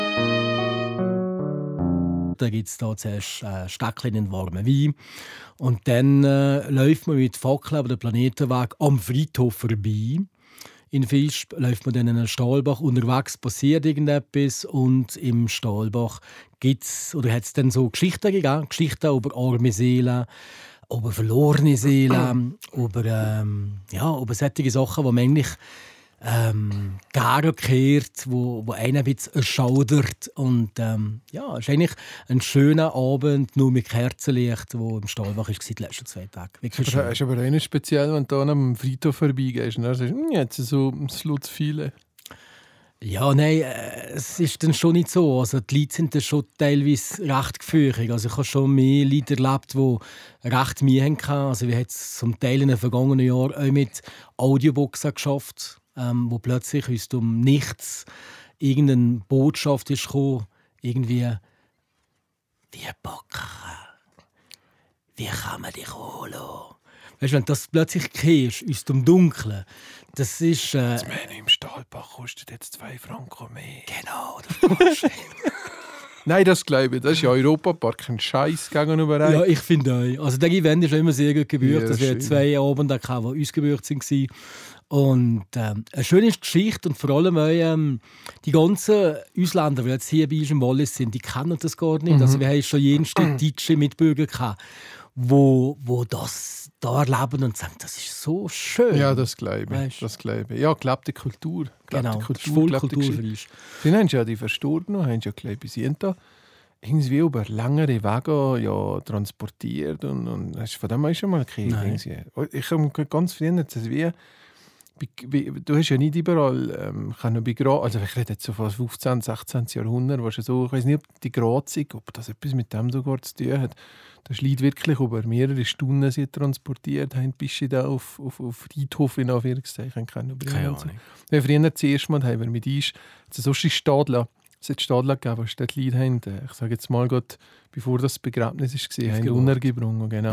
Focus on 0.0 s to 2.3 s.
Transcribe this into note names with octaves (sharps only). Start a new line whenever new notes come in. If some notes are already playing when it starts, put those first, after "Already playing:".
Already playing: G#3 D#4 D#5
A#2
F#4
F#3
D3
F2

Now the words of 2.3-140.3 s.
Da gibt es zuerst äh, Steckchen in warmen Wein. Und dann äh, läuft man mit Fackeln über den Planetenweg am Friedhof vorbei. In Visp läuft man dann in einen Stahlbach. Unterwegs passiert irgendetwas und im Stahlbach gibt's oder hat es dann so Geschichten gegeben. Geschichten über arme Seelen, über verlorene Seelen, über, ähm, ja, über solche Sachen, die man eigentlich ähm, gerne kehrt, wo, wo einen ein bisschen erschaudert. Und ähm, ja, es ist eigentlich ein schöner Abend, nur mit Kerzenlicht, wo im Stahlbach war die letzten zwei Tage. Wirklich Es schön. ist aber auch nicht speziell, wenn du an einem Friedhof vorbeigehst. Und dann sagst du, «Hm, jetzt so zu viele. Ja, nein, äh, es ist dann schon nicht so. Also die Leute sind dann schon teilweise recht gefürchtig. Also ich habe schon mehr Leute erlebt, die recht Mühe hatten. Also wir haben es zum Teil in den vergangenen Jahren auch mit Audioboxen geschafft, ähm, wo plötzlich aus dem Nichts irgendeine Botschaft ist gekommen, irgendwie «Wie backen? Wie kann man dich holen?» Weißt du, wenn das plötzlich kehrt, aus dem Dunkeln, das ist... Äh, Das Menü im Stahlbach kostet jetzt zwei Franken mehr. genau, das Nein, das glaube ich. Das ist ja Europapark ein Scheiß gegenüber Ja, einem. ich finde auch. Also der Event ist immer sehr gut gebucht. Ja, das wir zwei Abende die uns gebucht waren. Und ähm, eine schöne Geschichte und vor allem auch, ähm, die ganzen Ausländer, die jetzt hier bei uns im Wallis sind, die kennen das gar nicht. Mhm. Also wir haben schon jeden Stück deutsche Mitbürger gehabt, wo, wo das da erleben und sagen, das ist so schön. Ja, das glaube ich. Weißt? Das glaube ich. Ja, gelebte Kultur. Gelebte genau. Kultur, voll gelebte kulturfrisch. Sie haben ja die Verstorbenen, haben ja glaube ich irgendwie über längere Wege ja, transportiert und, und hast von dem schon mal gehört? Ich habe ganz früher das wie, du hast ja nicht überall ähm, können bei Gra also ich rede jetzt so von 15, 16. Jahrhundert, wo so, ich weiß nicht, ob die Grazung, ob das etwas mit dem sogar zu tun hat. Das Leute wirklich über mehrere Stunden sie transportiert haben, bis sie da auf, auf, auf Friedhof in Anführungszeichen können. Keine so. Ahnung. Wir haben früher zuerst mal haben wir mit uns so Stadler, es hat Stadler gegeben, die dort Leute haben, äh, ich sage jetzt mal gerade, bevor das Begräbnis war, haben. Untergebrungen, genau.